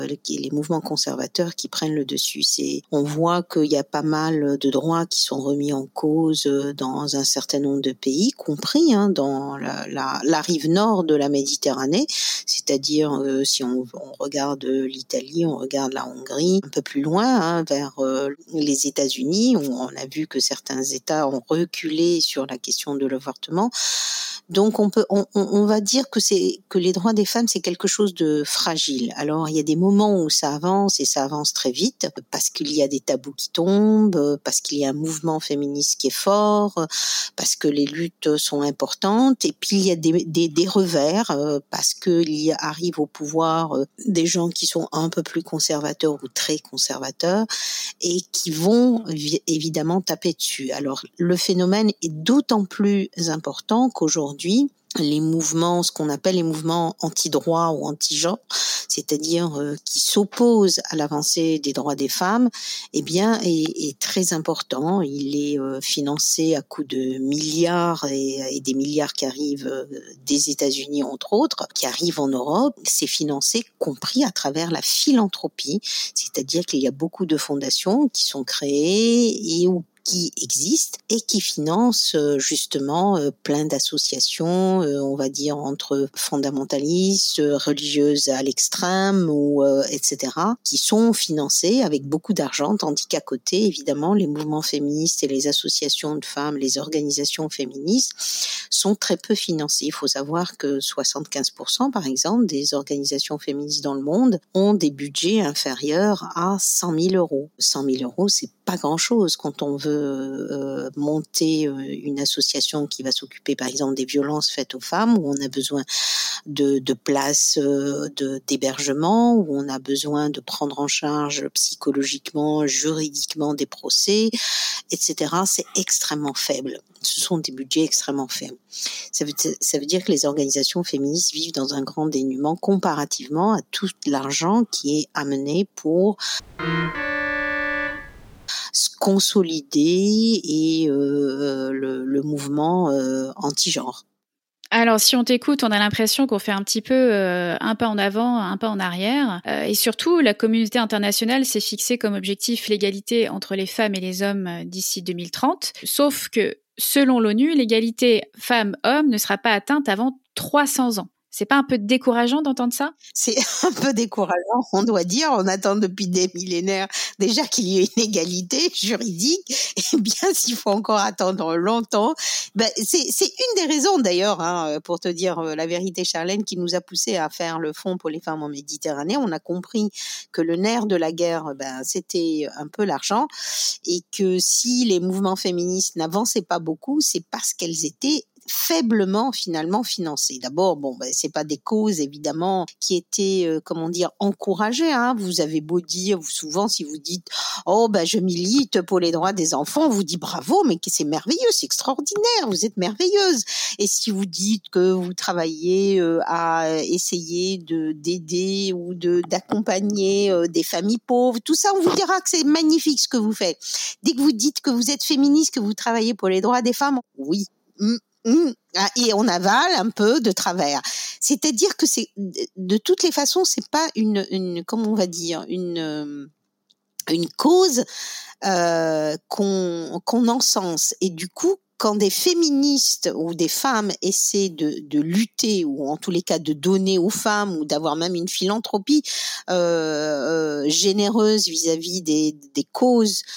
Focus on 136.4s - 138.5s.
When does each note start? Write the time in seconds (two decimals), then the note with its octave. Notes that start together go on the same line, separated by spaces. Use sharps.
136.59 E3 D#4 F4 A#4 C6
136.95 D4 C#5 B5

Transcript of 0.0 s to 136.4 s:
les, mouvements conservateurs qui prennent le dessus. On voit qu'il y a pas mal de droits qui sont remis en cause dans un certain nombre de pays, compris hein, dans la, rive nord de la Méditerranée, c'est-à-dire si on, regarde l'Italie, on regarde la Hongrie, un peu plus loin, hein, vers les États-Unis, où on a vu que certains États ont reculé sur la question de l'avortement. Donc on peut, on, va dire que c'est que les droits des femmes c'est quelque chose de fragile. Alors il y a des moments où ça avance et ça avance très vite parce qu'il y a des tabous qui tombent, parce qu'il y a un mouvement féministe qui est fort, parce que les luttes sont importantes. Et puis il y a des, des, revers parce qu'il arrive au pouvoir des gens qui sont un peu plus conservateurs ou très conservateurs et qui vont évidemment taper dessus. Alors le phénomène est d'autant plus important qu'aujourd'hui, les mouvements, ce qu'on appelle les mouvements anti-droit ou anti-genre, c'est-à-dire euh, qui s'opposent à l'avancée des droits des femmes, eh bien, est, très important. Il est euh, financé à coût de milliards et, des milliards qui arrivent euh, des États-Unis entre autres, qui arrivent en Europe. C'est financé, compris à travers la philanthropie, c'est-à-dire qu'il y a beaucoup de fondations qui sont créées et où qui existe et qui finance euh, justement euh, plein d'associations, euh, on va dire entre fondamentalistes, religieuses à l'extrême ou etc., qui sont financées avec beaucoup d'argent, tandis qu'à côté, évidemment, les mouvements féministes et les associations de femmes, les organisations féministes sont très peu financées. Il faut savoir que 75%, par exemple, des organisations féministes dans le monde ont des budgets inférieurs à 100 000 euros. 100 000 euros, c'est grand-chose quand on veut euh, monter euh, une association qui va s'occuper par exemple des violences faites aux femmes, où on a besoin de, de places euh, d'hébergement, où on a besoin de prendre en charge psychologiquement, juridiquement des procès, etc. C'est extrêmement faible. Ce sont des budgets extrêmement faibles. Ça veut, dire que les organisations féministes vivent dans un grand dénuement comparativement à tout l'argent qui est amené pour